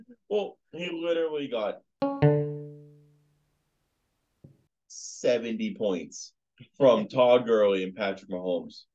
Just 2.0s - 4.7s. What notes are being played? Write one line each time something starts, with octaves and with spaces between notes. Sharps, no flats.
C#4
D3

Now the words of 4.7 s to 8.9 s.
70 points from Todd Gurley and Patrick Mahomes.